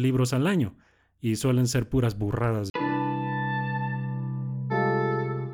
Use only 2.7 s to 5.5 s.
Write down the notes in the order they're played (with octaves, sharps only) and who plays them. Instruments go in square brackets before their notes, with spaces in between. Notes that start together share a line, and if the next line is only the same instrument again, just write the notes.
[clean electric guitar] C2 B4 [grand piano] E3 D4 [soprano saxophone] A5
[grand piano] G3 G#3 F4 [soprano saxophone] A4